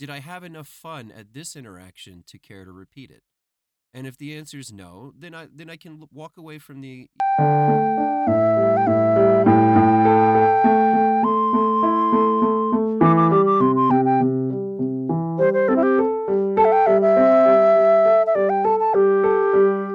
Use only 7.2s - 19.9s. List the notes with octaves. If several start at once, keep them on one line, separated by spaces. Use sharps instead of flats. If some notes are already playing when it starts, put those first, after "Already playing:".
Already playing: G5
D3
A3
D4
A2 E5
G3
G5
A2 E5
G3
A2 G5
A2
A4
A4
A3
A3
A3 C6
A3
E4
A3
A3
A3
E3 D6
D6
G3 D6
D6
C3 C6
C6
C3 G5
G5
C3
G3
C3
E3
G3 C5
C5
C4 A4
E4
G4
A4
G3
A4 A5
E5
G5
G3 E5
E5
C4
G3
G3
A4
E5
G3 D5
G5
A4 A5
A5
G3 G4
A4
G3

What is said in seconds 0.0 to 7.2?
Did I have enough fun at this interaction to care to repeat it? And if the answer is no, then I then I can walk away from the